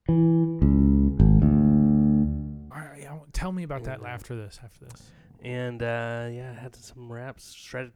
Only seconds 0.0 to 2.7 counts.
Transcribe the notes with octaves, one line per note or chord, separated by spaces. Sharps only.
E3
C#2
G#1
D2